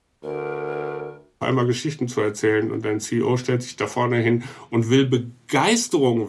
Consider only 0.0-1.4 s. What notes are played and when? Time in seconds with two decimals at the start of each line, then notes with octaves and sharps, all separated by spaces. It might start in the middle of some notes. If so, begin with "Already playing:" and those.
0.23 D2 A#4